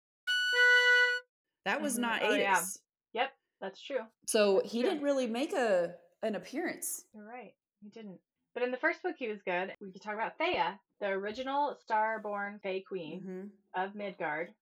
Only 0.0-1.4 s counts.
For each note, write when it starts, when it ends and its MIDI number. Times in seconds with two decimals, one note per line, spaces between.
0.27 1.17 90
0.55 1.13 71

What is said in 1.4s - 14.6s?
That was Mhm. not Oh, Aidas. yeah. Yep, that's true. So That's he true. didn't really make a an appearance. You're right. He didn't. But in the first book, he was good. We could talk about Thea, the original Star-born Fae Queen Mm-hmm. of Midgard.